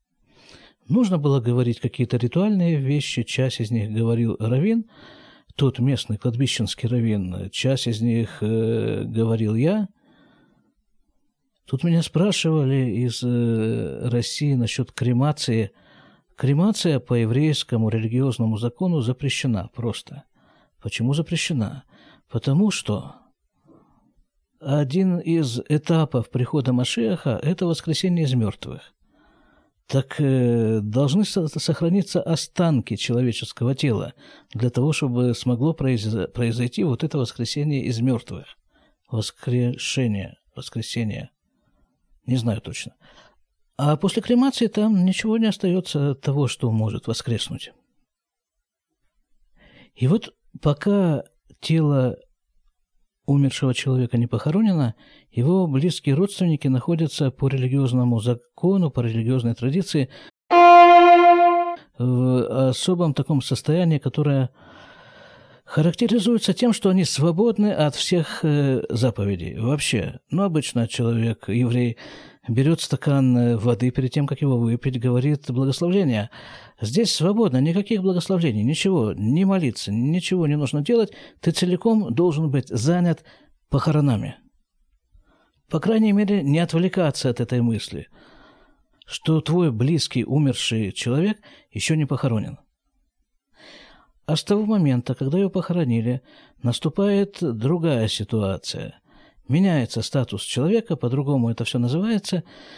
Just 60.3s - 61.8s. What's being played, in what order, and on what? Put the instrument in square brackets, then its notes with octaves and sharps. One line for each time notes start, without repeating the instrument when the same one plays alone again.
[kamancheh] F4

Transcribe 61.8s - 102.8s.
в особом таком состоянии, которое характеризуется тем, что они свободны от всех э, заповедей. Вообще, ну, обычно человек, еврей, берет стакан э, воды перед тем, как его выпить, говорит благословление. Здесь свободно, никаких благословений, ничего, не молиться, ничего не нужно делать. Ты целиком должен быть занят похоронами– по крайней мере, не отвлекаться от этой мысли, что твой близкий умерший человек еще не похоронен. А с того момента, когда его похоронили, наступает другая ситуация. Меняется статус человека, по-другому это все называется,